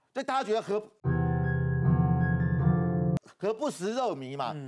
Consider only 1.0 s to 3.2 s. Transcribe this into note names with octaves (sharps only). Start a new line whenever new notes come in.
E2 C3 E3 G#6
A6
G#6
E2 D3 F3
G#6
A6
F2 D3 F3 A6